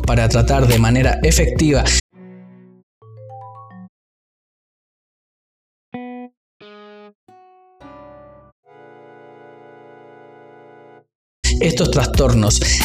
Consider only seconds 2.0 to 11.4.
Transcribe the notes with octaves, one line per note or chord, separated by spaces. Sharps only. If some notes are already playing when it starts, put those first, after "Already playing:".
B2 F#3
A2
C5
G5
B5
C#6
F#3
B3
G#3
F#4
C2 G#2 C#4 D4 B4 D5 F#5
A#2 D3 G#4 B4 F5 F#5